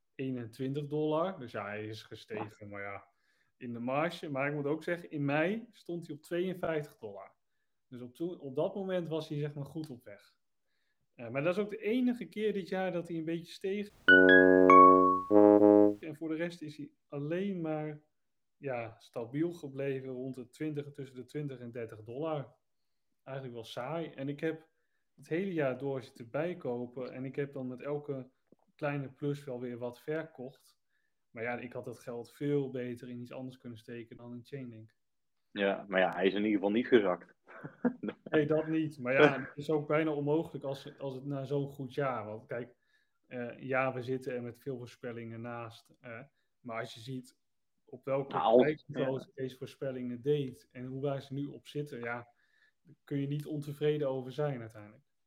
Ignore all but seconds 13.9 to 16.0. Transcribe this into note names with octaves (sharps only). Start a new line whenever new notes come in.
F#2 F#6
G#6
C#6
G#2
G#2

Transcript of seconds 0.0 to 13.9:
21 dollar. Dus ja, hij is gestegen, maar ja, in de marge. Maar ik moet ook zeggen, in mei stond hij op 52 dollar. Dus op, op dat moment was hij zeg maar goed op weg. Uh, maar dat is ook de enige keer dit jaar dat hij een beetje steeg.